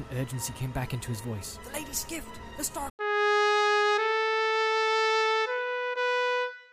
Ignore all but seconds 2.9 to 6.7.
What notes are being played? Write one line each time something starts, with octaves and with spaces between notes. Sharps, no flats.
G#4
A4
B4
B4